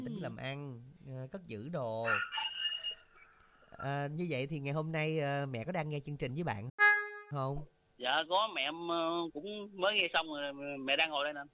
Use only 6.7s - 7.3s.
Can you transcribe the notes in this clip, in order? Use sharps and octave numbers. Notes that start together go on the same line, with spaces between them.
G#4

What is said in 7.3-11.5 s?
không dạ có mẹ em ờ, cũng mới nghe xong rồi mẹ đang ngồi đây nè